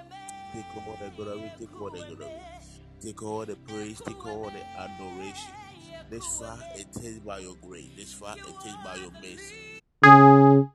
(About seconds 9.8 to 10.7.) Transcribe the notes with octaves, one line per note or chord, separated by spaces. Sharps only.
C#3 G#4